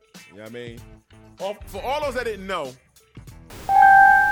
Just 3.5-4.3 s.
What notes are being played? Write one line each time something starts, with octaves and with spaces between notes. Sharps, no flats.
G5
G#5
G6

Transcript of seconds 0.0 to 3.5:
You know what I mean? All- for all those that didn't know,